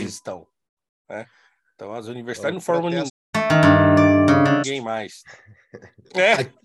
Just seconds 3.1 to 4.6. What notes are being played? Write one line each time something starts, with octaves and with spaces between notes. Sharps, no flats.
A3
D#3
G2
D5
C#3
D3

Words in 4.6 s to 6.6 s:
ninguém mais. É,